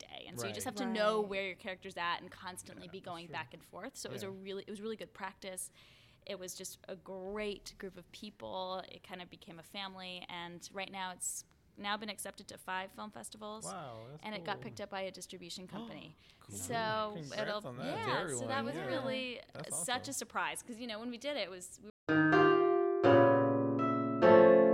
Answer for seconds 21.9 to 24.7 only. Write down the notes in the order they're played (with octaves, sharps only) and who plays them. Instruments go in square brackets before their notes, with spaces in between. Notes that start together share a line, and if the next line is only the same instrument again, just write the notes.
[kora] D#3
F4 G4 F5
A#2 C#3 B3
E5
F3 A3 C#4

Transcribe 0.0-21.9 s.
day. And so you just have Right. to know where your character's at and constantly be going back and forth. So it was a really it was really good practice. It was just a great group of people. It kind of became a family. And right now it's now been accepted to five film festivals. Wow, that's and it got picked up by a distribution company. Cool. So Congrats it'll on that. yeah. Dairy So that was yeah. really That's such a surprise because you know when we did it, it was we